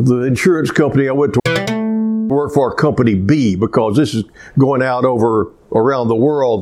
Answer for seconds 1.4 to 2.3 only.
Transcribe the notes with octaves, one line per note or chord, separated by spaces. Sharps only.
E3
G3
A3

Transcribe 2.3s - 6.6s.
work for, Company B, because this is going out over around the world